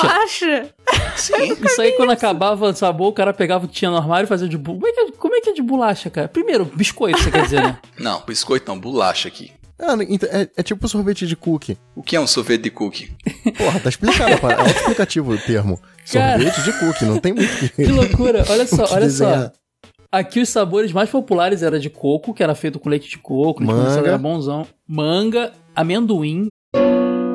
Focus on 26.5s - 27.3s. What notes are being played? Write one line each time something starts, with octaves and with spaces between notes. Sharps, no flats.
F#3 B3 D4 F4 C#5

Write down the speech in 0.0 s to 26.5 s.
Bolacha? Sim. Isso aí, quando acabava o sabor, o cara pegava o que tinha no armário e fazia de bolacha. Como, é que é- como é que é de bolacha, cara? Primeiro, biscoito, você quer dizer, né? Não, biscoito não, bolacha aqui. Ah, então, é, é tipo sorvete de cookie. O que é um sorvete de cookie? Porra, tá explicado. pá. É explicativo o termo. Cara. Sorvete de cookie, não tem muito que... Que loucura. Olha só, olha só. desenhar. Aqui os sabores mais populares era de coco, que era feito com leite de coco, Manga. condensado era bonzão. Manga, amendoim.